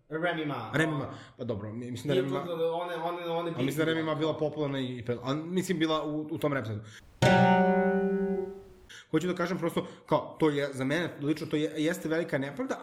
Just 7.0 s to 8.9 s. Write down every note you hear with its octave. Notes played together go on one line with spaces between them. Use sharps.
F#3 G3